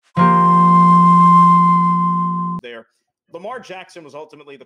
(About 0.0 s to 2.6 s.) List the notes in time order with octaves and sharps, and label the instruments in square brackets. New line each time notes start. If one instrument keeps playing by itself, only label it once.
[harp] F3 A#3 G4 [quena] C6